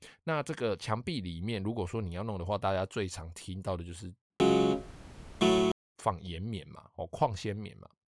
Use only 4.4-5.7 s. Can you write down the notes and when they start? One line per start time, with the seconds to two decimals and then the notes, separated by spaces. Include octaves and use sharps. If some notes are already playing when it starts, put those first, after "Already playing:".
Already playing: C#2 C#3 F#3
5.41 A2 F#3 A3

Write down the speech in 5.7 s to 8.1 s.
放岩棉嘛，哦，矿纤棉嘛，